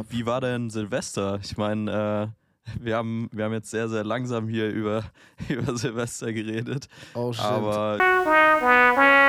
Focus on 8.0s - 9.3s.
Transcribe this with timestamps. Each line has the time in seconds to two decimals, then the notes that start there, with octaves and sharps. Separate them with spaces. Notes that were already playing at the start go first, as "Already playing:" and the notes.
Already playing: F#4
8.25 D#4
8.61 B3
8.97 C#4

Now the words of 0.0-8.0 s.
ab. wie war denn Silvester? Ich meine, äh, wir, haben, wir haben jetzt sehr, sehr langsam hier über, über Silvester geredet. Oh, stimmt. Aber